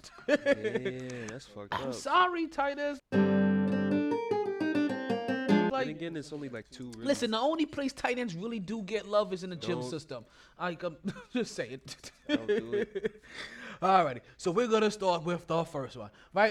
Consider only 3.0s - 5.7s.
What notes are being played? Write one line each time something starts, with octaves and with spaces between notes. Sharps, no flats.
G2 D3 G3 C4
D4
C4
D4
A#4
G#4
G4
D#4
D4
C4
A#3
C4
F3 G#3 D4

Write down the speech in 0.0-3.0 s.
Yeah, that's fucked I'm up. sorry, tight ends.